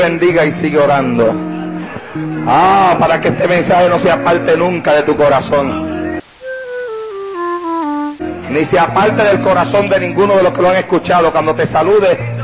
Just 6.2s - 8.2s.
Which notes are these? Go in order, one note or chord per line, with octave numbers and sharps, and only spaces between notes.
C5
B4
A4
G4
F4
F4
E4
D4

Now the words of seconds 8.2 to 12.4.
ni se aparte del corazón de ninguno de los que lo han escuchado. Cuando te salude,